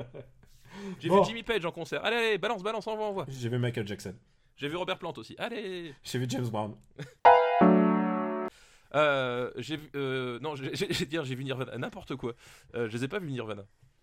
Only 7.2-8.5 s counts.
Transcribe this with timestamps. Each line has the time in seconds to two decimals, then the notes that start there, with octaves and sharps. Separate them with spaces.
7.25 B4 E5 F5 G5 G#5 A#5
7.61 F#3 A3 D4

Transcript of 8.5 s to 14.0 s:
Euh, j'ai vu. Euh, non, j'ai j'ai- j'ai dire, j'ai vu Nirvana. N'importe quoi. Je les ai pas vu Nirvana.